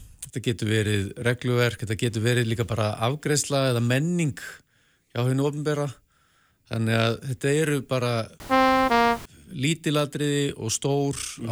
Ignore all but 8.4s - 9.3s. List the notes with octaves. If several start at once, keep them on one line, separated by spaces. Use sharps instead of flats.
C4
A#3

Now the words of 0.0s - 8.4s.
þetta getur verið regluverk, þetta getur verið líka bara afgreðsla eða menning hjá hennu ofnbæra. Þannig að þetta eru bara